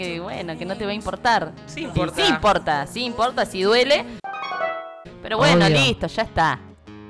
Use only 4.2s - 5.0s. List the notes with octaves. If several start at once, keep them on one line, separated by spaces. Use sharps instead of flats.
G5
D#6
C#6
F#5
E5